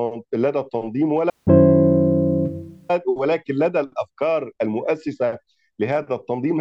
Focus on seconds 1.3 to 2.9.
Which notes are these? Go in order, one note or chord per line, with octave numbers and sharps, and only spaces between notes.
F#2 D#3 F#3 C#4 E4 C5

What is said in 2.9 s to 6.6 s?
ولكن لدى الأفكار المؤسسة لهذا التنظيم.